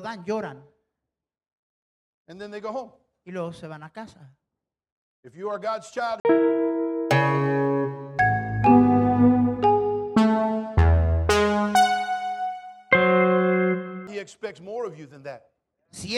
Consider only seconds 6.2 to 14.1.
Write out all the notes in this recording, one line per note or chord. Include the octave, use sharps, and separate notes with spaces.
E4 A#4
C#3
A1 F#5 G#6
G#1 B3 G4 G#5
G#4 G#5
A3
E2
G#3
F#5
F#3 C5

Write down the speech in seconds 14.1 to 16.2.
He expects more of you than that. Si